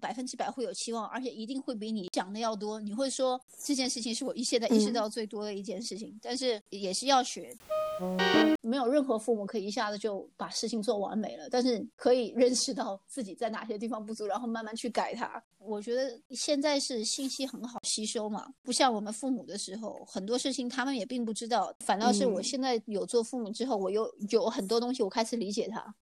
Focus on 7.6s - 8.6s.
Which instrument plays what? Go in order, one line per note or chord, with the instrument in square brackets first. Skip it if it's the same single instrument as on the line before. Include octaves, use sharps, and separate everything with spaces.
[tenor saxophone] D#5
F#3
[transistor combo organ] F#4 G4 A#4
[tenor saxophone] A3 [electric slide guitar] D#4 D#5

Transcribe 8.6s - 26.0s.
没有任何父母可以一下子就把事情做完美了，但是可以认识到自己在哪些地方不足，然后慢慢去改它。我觉得现在是信息很好吸收嘛，不像我们父母的时候，很多事情他们也并不知道。反倒是我现在有做父母之后，我又有很多东西，我开始理解他。